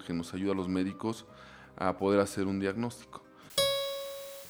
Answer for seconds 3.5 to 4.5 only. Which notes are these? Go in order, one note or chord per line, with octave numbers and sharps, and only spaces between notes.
C#5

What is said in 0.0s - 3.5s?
que nos ayuda a los médicos a poder hacer un diagnóstico.